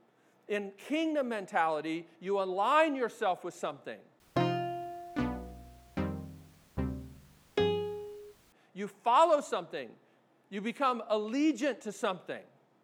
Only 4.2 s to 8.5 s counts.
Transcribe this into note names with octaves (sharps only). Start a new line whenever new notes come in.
C3 F3 C4 D#4 F4
B1 B2 B3 D4
F2 D#3 G3 C4
D2 C3 G3 C4
G2 F3 C4 G4 G#4